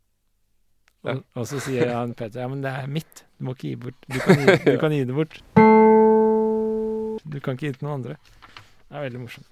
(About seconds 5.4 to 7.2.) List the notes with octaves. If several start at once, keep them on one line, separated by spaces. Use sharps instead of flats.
A3 C7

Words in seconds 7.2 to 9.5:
Du kan ikke gi det til noen andre. Det er veldig morsomt.